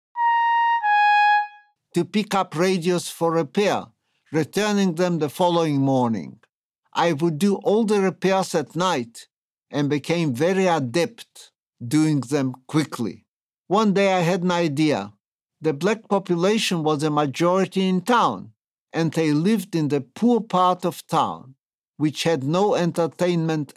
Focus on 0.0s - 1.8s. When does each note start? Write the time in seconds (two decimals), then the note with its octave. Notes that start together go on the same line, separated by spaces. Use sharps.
0.18 A#5
0.83 G#5